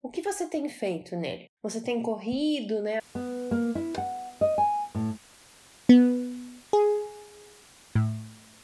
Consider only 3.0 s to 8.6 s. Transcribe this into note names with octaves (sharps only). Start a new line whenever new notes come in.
B3
A#3
E4
F#5
D#5
G#5
A2
B3
G#4
A2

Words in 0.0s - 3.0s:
O que você tem feito nele? Você tem corrido, né?